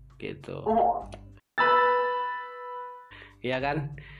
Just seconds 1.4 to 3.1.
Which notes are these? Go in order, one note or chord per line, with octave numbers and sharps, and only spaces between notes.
B4 B5 E6 A6